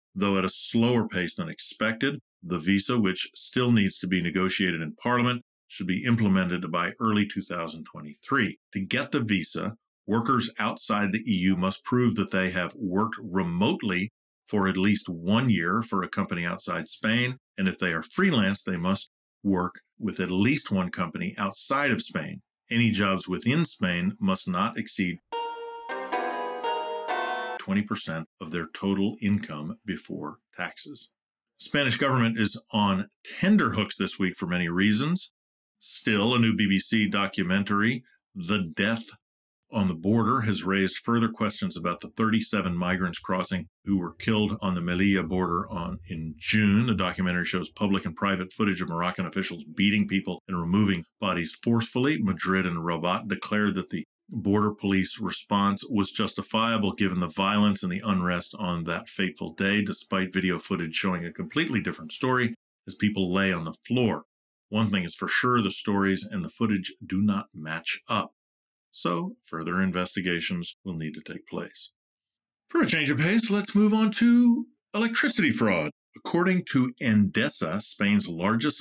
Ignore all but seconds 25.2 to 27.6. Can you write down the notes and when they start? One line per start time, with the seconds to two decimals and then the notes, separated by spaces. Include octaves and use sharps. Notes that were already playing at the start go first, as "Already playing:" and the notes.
25.32 A#4
25.89 G3 C4
26.12 G3 B3 F4 G#4
26.64 G#3 A#4
27.08 A3 B3 F4 F#4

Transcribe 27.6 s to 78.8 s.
20% of their total income before taxes. Spanish government is on tender hooks this week for many reasons. Still, a new BBC documentary, The Death on the Border, has raised further questions about the 37 migrants crossing who were killed on the Melilla border on in June. The documentary shows public and private footage of Moroccan officials beating people and removing bodies forcefully. Madrid and Rabat declared that the border police response was justifiable given the violence and the unrest on that fateful day, despite video footage showing a completely different story as people lay on the floor. One thing is for sure the stories and the footage do not match up. So further investigations will need to take place. For a change of pace, let's move on to electricity fraud. According to Endesa, Spain's largest